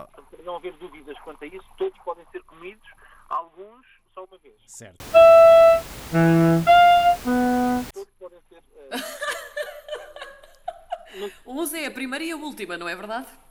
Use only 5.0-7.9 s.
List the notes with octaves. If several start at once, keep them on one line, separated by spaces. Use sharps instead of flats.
E5
E3
F5
B3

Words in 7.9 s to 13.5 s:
Todos podem ser. eh, Uns é a primeira e a última, não é verdade?